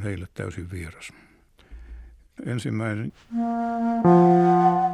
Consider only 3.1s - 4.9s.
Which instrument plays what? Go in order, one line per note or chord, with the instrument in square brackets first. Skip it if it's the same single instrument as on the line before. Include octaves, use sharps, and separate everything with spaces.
[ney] A#3
[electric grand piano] F3 [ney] F#5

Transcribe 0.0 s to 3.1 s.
heille täysin vieras. Ensimmäinen,